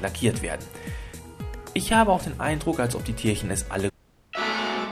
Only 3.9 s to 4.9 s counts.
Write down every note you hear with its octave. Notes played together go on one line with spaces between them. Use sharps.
G#3 A3 F#4 E5 D6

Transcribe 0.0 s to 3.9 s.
lackiert werden. Ich habe auch den Eindruck, als ob die Tierchen es alle